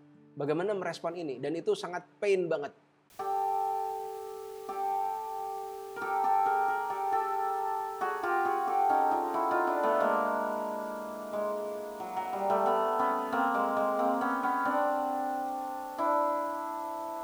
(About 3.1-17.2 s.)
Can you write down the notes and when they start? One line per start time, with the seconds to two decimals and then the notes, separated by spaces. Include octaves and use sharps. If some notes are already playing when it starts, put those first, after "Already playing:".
3.19 G4 A4
4.69 G4 A4
5.96 A#4
6.01 G4 A4
6.24 G4 A4
6.46 G#4 A#4
6.68 G#4 A#4
6.90 G4 A4
7.12 G4 A4
8.01 F#4 G#4
8.23 F4 G4
8.45 F#4 G#4
8.67 G4 A4
8.89 C#4 D#4
9.11 D#4 F4
9.34 E4 F#4
9.51 D#4 F4
9.67 D4 E4
9.83 A3 B3
10.00 G#3 A#3
11.33 G#3
12.00 F#3
12.16 F#3
12.33 G3
12.50 G3 A3
12.66 A3 B3
12.99 B3 C#4
13.32 A#3 C4
13.54 G#3 A#3
13.77 G#3 A#3
13.99 A#3 C4
14.21 B3 C#4
14.43 B3 C#4
14.65 C4 D4
15.98 D4 E4